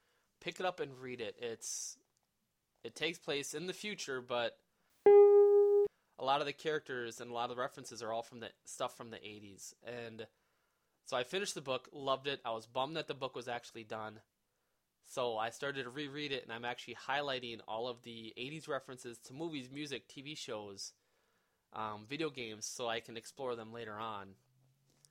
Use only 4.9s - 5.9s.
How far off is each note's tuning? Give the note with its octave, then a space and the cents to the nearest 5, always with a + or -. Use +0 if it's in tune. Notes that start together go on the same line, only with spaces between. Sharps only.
G#4 -35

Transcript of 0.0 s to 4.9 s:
pick it up and read it. It's it takes place in the future, but